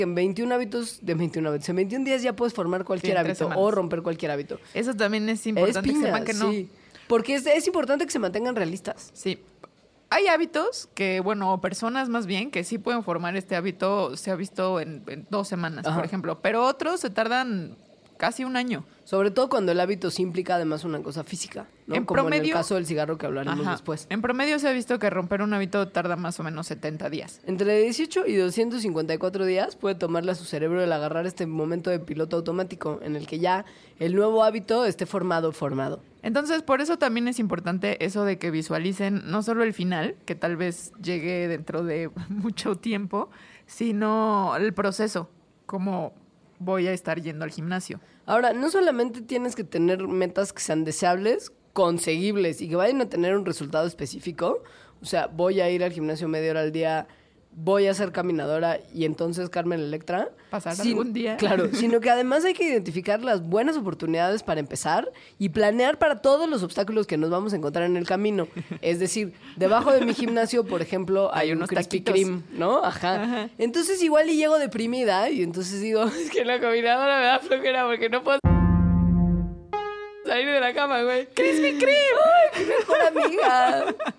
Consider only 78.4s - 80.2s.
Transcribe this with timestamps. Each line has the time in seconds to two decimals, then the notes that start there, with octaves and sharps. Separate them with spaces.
78.44 G#1 E2 F3
79.73 G#4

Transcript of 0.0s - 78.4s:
que en 21 hábitos, de 21 hábitos, en 21 días ya puedes formar cualquier Sí, hábito o romper cualquier hábito. Eso también es Es importante que piña, sepan que no. sí. Porque es, es importante que se mantengan realistas. Sí. Hay hábitos que, bueno, o personas más bien, que sí pueden formar este hábito, se ha visto en, en dos semanas, Ajá. por ejemplo, pero otros se tardan casi un año. Sobre todo cuando el hábito sí implica además una cosa física, ¿no? En Como en el promedio- caso del cigarro que hablaremos Ajá. después. En promedio se ha visto que romper un hábito tarda más o menos 70 días. Entre 18 y 254 días puede tomarle a su cerebro el agarrar este momento de piloto automático en el que ya el nuevo hábito esté formado, formado. Entonces, por eso también es importante eso de que visualicen no solo el final, que tal vez llegue dentro de mucho tiempo, sino el proceso, como voy a estar yendo al gimnasio. Ahora, no solamente tienes que tener metas que sean deseables, conseguibles y que vayan a tener un resultado específico. O sea, voy a ir al gimnasio media hora al día, voy a ser caminadora y entonces Carmen Electra. Pasar algún día. Claro, sino que además hay que identificar las buenas oportunidades para empezar y planear para todos los obstáculos que nos vamos a encontrar en el camino. Es decir, debajo de mi gimnasio, por ejemplo, hay, Hay un unos Krispy. Kreme, ¿no? Ajá. Entonces igual y llego deprimida y entonces digo, es que la caminadora me da flojera porque no puedo